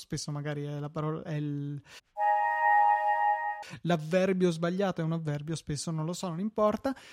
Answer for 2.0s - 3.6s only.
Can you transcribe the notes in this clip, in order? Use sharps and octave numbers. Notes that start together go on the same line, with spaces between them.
D#5 G#5 A#5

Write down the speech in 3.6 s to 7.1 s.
l'avverbio sbagliato, è un avverbio, spesso non lo so, non importa.